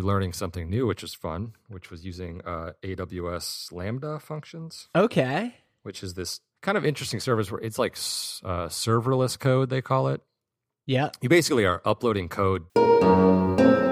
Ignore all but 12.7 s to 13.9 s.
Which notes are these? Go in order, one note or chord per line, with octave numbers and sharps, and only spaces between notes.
A#4
F#2
C4